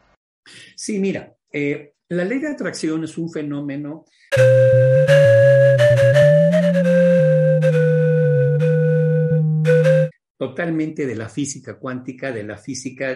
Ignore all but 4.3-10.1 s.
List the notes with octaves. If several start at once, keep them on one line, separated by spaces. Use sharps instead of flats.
C#5
B2 C5
B2
C3
D3
D3 C#5
A#2
C3
B2 D5
B2
C#5
B2
C#3 D5
D3
D#3
E3
F3 D#5
D5
C#5
C5
D#3
C5
B4
D3
C#3
D3
D#3 B4
D#3
B4
C5